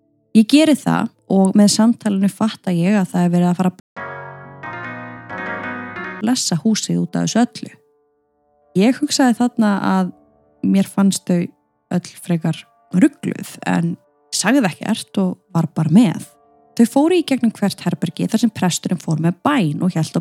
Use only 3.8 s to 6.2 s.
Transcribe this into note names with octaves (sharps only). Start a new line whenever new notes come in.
F#2 C#3 F#3 A#3 C#4
A#2 F3 D#4
F4
B3 D#4
G#2 F#3 C#4
D#4
A#3 C#4
B3 D#4
F#3 F4
D#4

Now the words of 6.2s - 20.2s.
blessa húsið út af þessu öllu. Ég hugsaði þarna að mér fannst þau öll frekar ruggluð en sagði ekkert og var bara með. Þau fóru í gegnum hvert herbergi þar sem presturinn fór með bæn og hjælt á